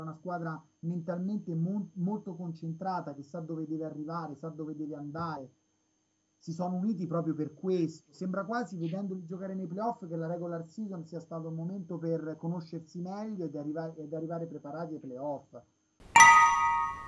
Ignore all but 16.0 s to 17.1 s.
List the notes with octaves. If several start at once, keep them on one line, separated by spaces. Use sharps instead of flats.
A#5 C#6 D#6 B6 D7